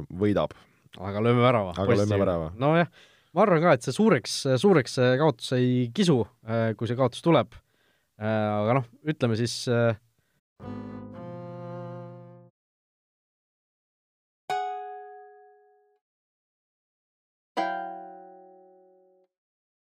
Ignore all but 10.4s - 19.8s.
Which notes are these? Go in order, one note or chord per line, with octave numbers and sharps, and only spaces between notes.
G#1 B3
B2 F3
G#4 F#5
F#3 E4 F5 G5